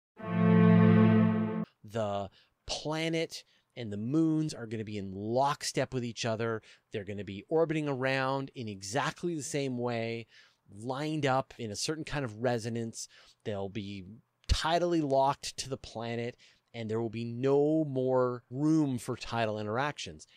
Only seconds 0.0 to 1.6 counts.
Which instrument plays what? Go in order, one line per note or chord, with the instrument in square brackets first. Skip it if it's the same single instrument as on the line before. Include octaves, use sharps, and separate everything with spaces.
[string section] A2 F3 A3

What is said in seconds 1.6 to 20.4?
the planet and the moons are going to be in lockstep with each other. They're going to be orbiting around in exactly the same way, lined up in a certain kind of resonance. They'll be tidally locked to the planet and there will be no more room for tidal interactions.